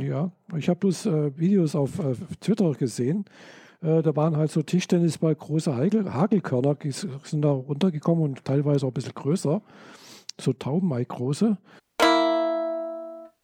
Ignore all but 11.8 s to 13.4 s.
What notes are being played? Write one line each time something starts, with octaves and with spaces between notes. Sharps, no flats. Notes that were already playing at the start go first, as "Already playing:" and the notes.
A#3 E4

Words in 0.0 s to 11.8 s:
Ja, ich habe bloß äh, Videos auf äh, Twitter gesehen. Äh, da waren halt so Tischtennisball große Hagel, Hagelkörner, die sind da runtergekommen und teilweise auch ein bisschen größer. So Taubenei große.